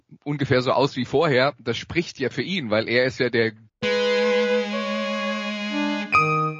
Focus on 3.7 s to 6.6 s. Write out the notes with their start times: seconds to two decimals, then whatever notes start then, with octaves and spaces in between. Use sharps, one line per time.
3.83 G#3 B4
4.73 C#5
5.72 D4
6.12 D#3 D#6 D7 D#7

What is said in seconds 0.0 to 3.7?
ungefähr so aus wie vorher. Das spricht ja für ihn, weil er ist ja der